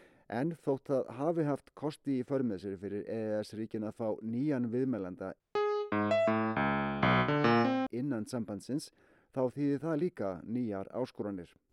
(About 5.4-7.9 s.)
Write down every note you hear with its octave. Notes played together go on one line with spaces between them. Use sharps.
G#4
G#2
E5
A2
C#2
B1
D3
A#2
C4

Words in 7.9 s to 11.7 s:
innan sambandsins þá þýðir það líka nýjar áskoranir.